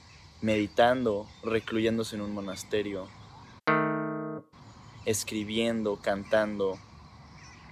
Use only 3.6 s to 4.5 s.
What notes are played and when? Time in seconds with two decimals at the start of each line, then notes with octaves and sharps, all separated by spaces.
3.67 D#3 A3